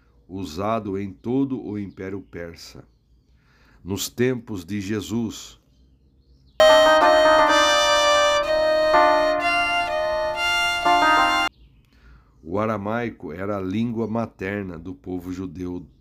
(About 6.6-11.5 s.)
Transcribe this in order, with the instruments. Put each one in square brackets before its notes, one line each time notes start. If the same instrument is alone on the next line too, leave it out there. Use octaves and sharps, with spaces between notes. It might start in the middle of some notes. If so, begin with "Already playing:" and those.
Already playing: [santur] C4 [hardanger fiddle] D#5
[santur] D4
D#4
[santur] D4 F4 [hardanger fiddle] D#5
[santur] D#4
D4
[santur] D#4 [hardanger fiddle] D5
[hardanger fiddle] D#5
[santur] D4 F4
[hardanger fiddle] F5
D#5
F5
[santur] D4 F4 [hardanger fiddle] F5
[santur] D#4
C4